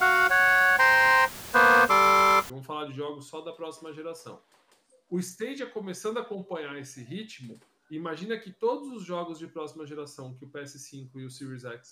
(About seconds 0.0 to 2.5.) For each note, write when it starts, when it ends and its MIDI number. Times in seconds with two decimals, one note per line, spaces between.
0.01 0.27 66
0.01 0.27 77
0.01 0.27 78
0.30 0.76 73
0.30 0.76 78
0.79 1.24 72
0.79 1.24 79
0.79 1.24 82
0.79 1.24 84
1.54 1.84 58
1.54 1.84 59
1.54 1.84 71
1.54 1.84 72
1.89 2.39 55
1.89 2.39 69
1.89 2.39 84
1.89 2.39 86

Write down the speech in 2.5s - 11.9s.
Vamos falar de jogos só da próxima geração. O Stadia começando a acompanhar esse ritmo, Imagina que todos os jogos de próxima geração que o PS5 e o Series X